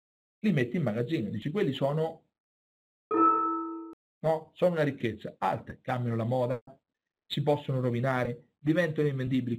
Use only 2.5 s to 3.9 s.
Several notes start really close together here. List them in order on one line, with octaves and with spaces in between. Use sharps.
A4 E4 A#4